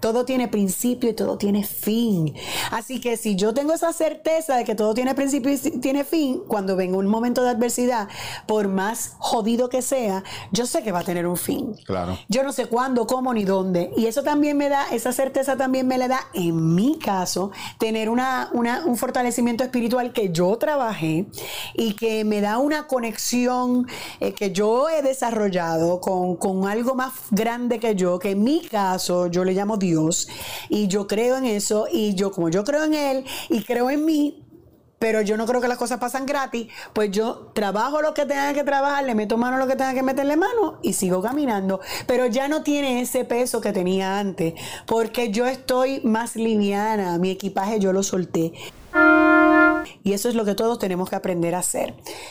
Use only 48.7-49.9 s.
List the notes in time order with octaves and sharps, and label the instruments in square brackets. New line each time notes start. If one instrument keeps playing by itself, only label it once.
[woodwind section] D#4 F4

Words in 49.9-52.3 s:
Y eso es lo que todos tenemos que aprender a hacer.